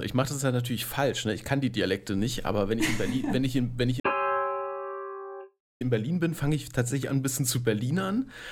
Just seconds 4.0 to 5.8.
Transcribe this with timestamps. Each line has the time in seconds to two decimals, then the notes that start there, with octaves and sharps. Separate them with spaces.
4.05 G4 C#5 G#5 C6 E6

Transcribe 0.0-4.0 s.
Ich mache das ja natürlich falsch. Ne? Ich kann die Dialekte nicht, aber wenn ich in Berlin, wenn ich in, wenn ich